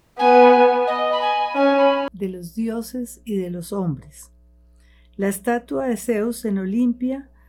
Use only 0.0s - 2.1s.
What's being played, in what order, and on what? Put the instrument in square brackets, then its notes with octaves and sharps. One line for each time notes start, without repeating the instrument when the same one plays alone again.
[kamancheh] B3 [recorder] G#5
[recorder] D#5
B5
G#5
[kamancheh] C#4 [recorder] G#5
[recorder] B5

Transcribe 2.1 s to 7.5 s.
de los dioses y de los hombres. La estatua de Zeus en Olimpia